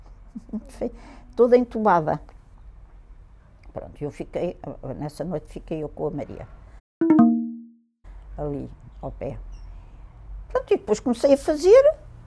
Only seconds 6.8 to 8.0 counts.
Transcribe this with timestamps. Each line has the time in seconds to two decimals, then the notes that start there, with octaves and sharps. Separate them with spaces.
7.01 E4
7.10 D#4
7.19 A#3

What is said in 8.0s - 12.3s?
ali ao pé. Pronto, e depois comecei a fazer